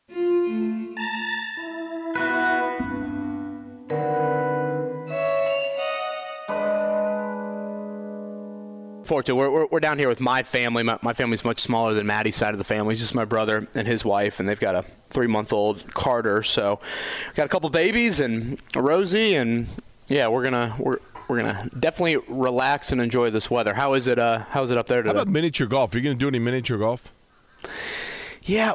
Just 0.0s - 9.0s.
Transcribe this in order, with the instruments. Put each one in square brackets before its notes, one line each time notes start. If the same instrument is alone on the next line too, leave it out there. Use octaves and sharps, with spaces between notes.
[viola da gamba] F4
A3
[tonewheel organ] A5 A#5 A6
E4
[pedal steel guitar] B3 F#4 B4
[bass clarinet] G2 [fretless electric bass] B3 C4
[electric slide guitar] D3 D#3 C4 [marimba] A#4 [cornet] B4 [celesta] D5 F#5
[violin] C#5 E5
F7
D#5 F#5
[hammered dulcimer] G#3 D4 B4